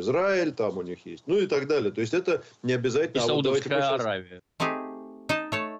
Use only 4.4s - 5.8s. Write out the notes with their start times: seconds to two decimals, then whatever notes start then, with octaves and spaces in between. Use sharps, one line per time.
4.60 A3 C4 D#4 G4 G#4
5.29 D#4 D#5 A5
5.52 A3 C#5 A5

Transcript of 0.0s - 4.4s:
Израиль, там у них есть, ну и так далее. То есть это не обязательно. И а вот давайте мы Аравия.